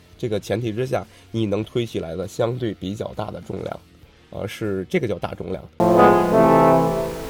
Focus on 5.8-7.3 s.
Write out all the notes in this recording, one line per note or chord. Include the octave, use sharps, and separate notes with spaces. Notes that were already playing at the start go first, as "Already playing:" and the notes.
Already playing: A2 F3
G#3 B3
C3 E3 A3